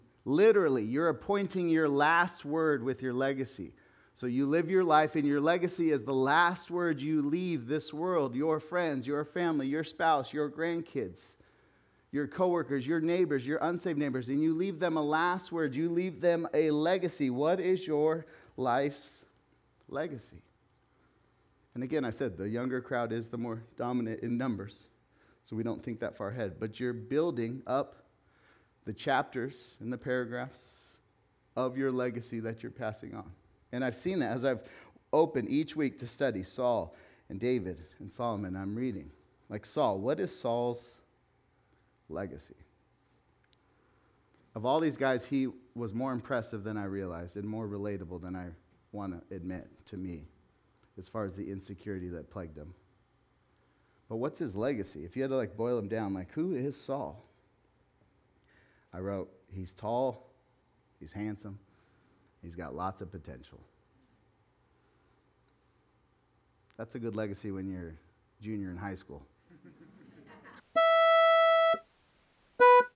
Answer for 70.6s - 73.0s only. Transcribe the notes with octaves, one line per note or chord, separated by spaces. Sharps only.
E5
B4